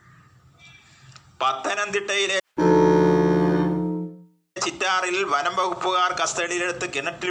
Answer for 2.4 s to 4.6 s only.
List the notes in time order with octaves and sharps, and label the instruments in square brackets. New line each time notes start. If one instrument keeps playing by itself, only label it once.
[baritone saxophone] D2 [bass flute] F3 [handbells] D#4 A4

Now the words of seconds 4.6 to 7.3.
ചിറ്റാറിൽ വനം വകുപ്പുകാർ കസ്റ്റഡിയിലെടുത്ത് കിണറ്റിൽ